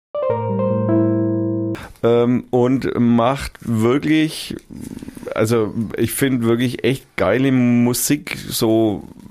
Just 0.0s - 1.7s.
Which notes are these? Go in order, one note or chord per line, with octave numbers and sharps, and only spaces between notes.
D5
C5
A2 A#4
G3
C5
A2
A2 E4